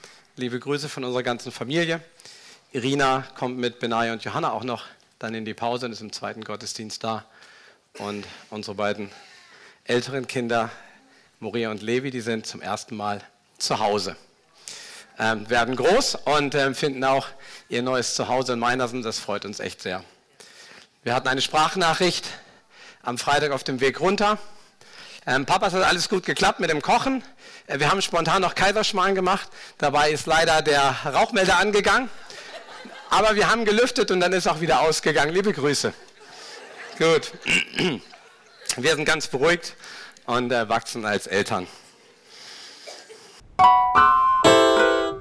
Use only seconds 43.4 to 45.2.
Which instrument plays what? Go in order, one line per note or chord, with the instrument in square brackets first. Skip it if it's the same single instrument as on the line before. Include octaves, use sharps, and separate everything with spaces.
[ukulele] F#5 B5 [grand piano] C#6
[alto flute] C6 [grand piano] D6 E6 F#6
[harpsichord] E4 [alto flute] G4 [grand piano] A4 C5
[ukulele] A#4 B4